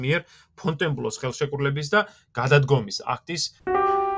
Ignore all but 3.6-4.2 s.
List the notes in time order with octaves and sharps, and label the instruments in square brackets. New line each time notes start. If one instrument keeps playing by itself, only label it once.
[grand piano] F#4
G4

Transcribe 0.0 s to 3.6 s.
მიერ ფონტენბლოს ხელშეკრულების და გადადგომის აქტის